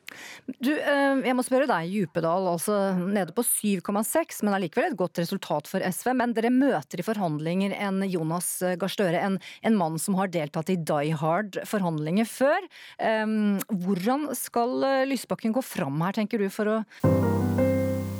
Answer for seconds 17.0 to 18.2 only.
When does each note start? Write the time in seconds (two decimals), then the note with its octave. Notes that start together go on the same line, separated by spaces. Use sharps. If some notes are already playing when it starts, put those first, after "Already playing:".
17.04 G2 E3 G3 C4 C5
17.22 A#3 A#4
17.40 B3 B4
17.58 C4 C5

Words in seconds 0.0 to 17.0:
Du, eh, jeg må spørre deg, Djupedal, altså nede på 7,6, men allikevel et godt resultat for SV. Men dere møter i forhandlinger en Jonas Gahr Støre, en, en, mann som har deltatt i Die Hard-forhandlinger før. Hvordan skal Lysbakken gå fram her, tenker du, for å,